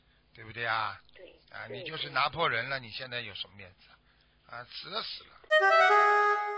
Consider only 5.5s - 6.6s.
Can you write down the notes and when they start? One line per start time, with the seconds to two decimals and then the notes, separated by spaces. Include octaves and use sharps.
5.51 D#5
5.61 G4
5.70 E5
5.80 F#5
5.89 G#4